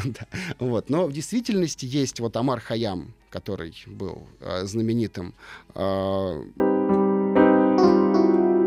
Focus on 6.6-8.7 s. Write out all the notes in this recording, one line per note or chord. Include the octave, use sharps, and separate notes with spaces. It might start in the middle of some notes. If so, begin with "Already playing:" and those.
Already playing: G3 C4 D#4 G4 B4
G3
C4 D#4 G4 B4
F#4
G3 F4
E4 F#4